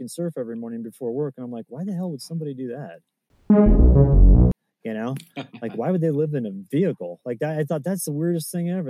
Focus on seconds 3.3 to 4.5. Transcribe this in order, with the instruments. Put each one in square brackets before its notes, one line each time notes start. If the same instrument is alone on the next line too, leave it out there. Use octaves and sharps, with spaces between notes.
[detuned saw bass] G#3
D#1
B1
C#3
F#1
B1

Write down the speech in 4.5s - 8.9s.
You know, like why would they live in a vehicle like that? I thought that's the weirdest thing ever.